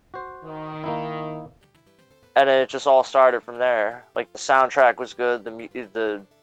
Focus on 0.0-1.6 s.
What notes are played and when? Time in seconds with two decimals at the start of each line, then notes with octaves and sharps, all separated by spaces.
0.14 F#4 C5
0.44 D#3
0.84 A#3 D#4 E4